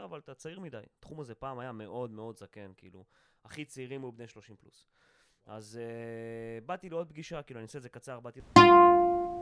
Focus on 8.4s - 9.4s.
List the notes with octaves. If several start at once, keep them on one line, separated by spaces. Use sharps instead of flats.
F4